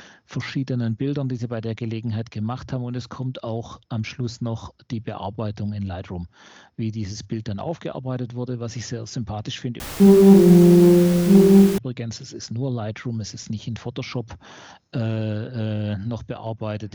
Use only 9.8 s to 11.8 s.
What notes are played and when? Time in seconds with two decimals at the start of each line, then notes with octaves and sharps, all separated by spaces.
10.00 G3
10.32 F3
11.28 G3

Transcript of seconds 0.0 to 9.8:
verschiedenen Bildern, die sie bei der Gelegenheit gemacht haben. Und es kommt auch am Schluss noch die Bearbeitung in Lightroom, wie dieses Bild dann aufgearbeitet wurde, was ich sehr sympathisch finde.